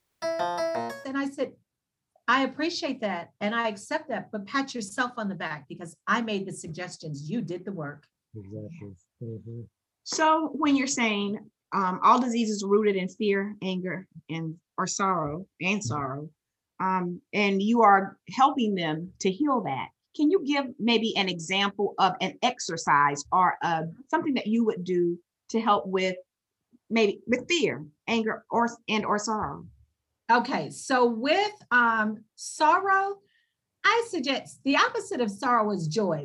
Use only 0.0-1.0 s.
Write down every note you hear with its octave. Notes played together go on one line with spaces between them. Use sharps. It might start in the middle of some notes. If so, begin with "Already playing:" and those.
E4
F3
E4
A#2
C#5